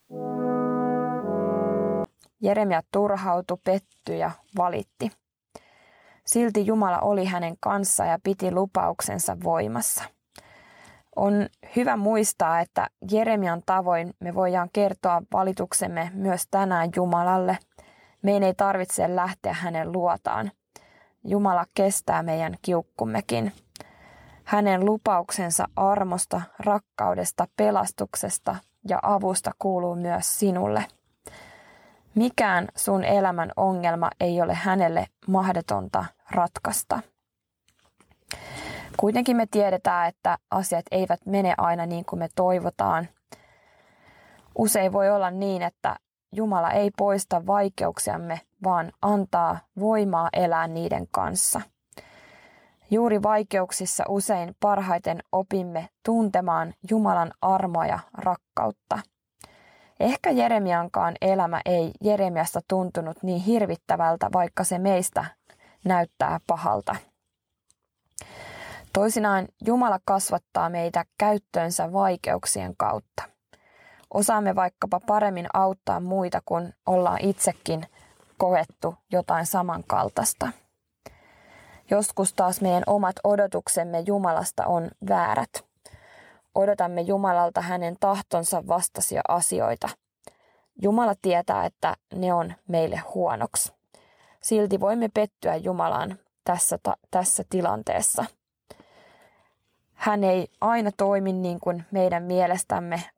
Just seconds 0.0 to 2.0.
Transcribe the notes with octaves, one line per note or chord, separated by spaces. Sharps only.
D#3 G#3 B3
F#2 E3 G#3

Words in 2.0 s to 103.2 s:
Jeremia turhautui, pettyi ja valitti. Silti Jumala oli hänen kanssa ja piti lupauksensa voimassa. On hyvä muistaa, että Jeremian tavoin me voidaan kertoa valituksemme myös tänään Jumalalle. Meidän ei tarvitse lähteä hänen luotaan. Jumala kestää meidän kiukkummekin. Hänen lupauksensa armosta, rakkaudesta, pelastuksesta ja avusta kuuluu myös sinulle. Mikään sun elämän ongelma ei ole hänelle mahdotonta ratkaista. Kuitenkin me tiedetään, että asiat eivät mene aina niin kuin me toivotaan. Usein voi olla niin, että Jumala ei poista vaikeuksiamme, vaan antaa voimaa elää niiden kanssa. Juuri vaikeuksissa usein parhaiten opimme tuntemaan Jumalan armoa ja rakkautta. Ehkä Jeremiankaan elämä ei Jeremiasta tuntunut niin hirvittävältä, vaikka se meistä näyttää pahalta. Toisinaan Jumala kasvattaa meitä käyttöönsä vaikeuksien kautta. Osaamme vaikkapa paremmin auttaa muita, kun ollaan itsekin koettu jotain samankaltaista. Joskus taas meidän omat odotuksemme Jumalasta on väärät. Odotamme Jumalalta hänen tahtonsa vastaisia asioita. Jumala tietää, että ne on meille huonoksi. Silti voimme pettyä Jumalaan tässä, ta- tässä tilanteessa– hän ei aina toimi niin kuin meidän mielestämme